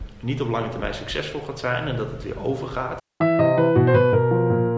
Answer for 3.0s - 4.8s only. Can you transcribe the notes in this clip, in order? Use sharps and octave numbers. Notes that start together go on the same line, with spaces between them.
E3 E5
C3 D#5
E3 B4
B2 F#4
C5
B2 B4
B2 A#4
F3
A#2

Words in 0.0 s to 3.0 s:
niet op lange termijn succesvol gaat zijn en dat het weer overgaat.